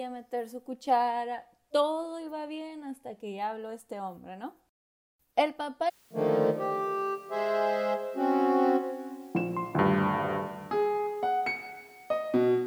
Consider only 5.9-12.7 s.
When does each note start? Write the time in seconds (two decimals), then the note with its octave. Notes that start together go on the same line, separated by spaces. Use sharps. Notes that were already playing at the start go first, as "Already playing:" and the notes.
6.13 D3 D#3 F3 A3 A#3
6.59 G4
7.31 G#3 G#4 C5 E5
8.16 C4 C#4 F#4
9.35 A#1 E7
9.56 C6
9.75 D#1 D2 G2
10.71 G#4
11.23 F#5
11.46 C#7
12.10 D#5
12.34 B2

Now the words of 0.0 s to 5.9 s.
a meter su cuchara. Todo iba bien hasta que ya habló este hombre, ¿no? El papá